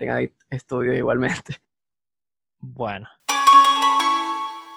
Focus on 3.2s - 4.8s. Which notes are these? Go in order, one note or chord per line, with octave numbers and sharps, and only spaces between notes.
C#4 D6
C#6
C#4
C#6
A4
B5
E4 C#6